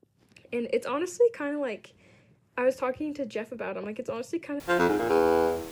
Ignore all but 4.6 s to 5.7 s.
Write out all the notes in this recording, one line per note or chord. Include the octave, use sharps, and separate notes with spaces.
F3
F2
G#2
A#2
E2